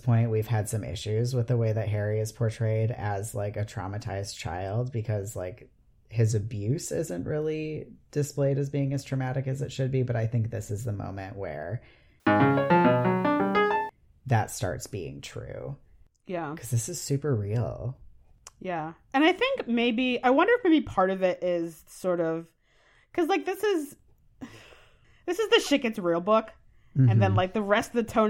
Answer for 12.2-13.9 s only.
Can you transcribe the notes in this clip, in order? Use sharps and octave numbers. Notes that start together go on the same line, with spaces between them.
G#2
C#3
C#5
F3
B2
F#3
D4
G3
G#4
A5